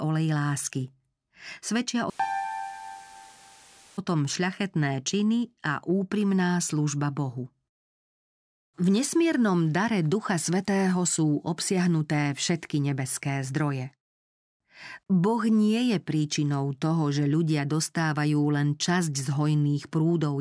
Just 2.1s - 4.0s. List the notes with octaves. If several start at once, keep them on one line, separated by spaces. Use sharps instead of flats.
G5 A5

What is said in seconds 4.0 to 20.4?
o tom šľachetné činy a úprimná služba Bohu. V nesmiernom dare Ducha Svetého sú obsiahnuté všetky nebeské zdroje. Boh nie je príčinou toho, že ľudia dostávajú len časť z hojných prúdov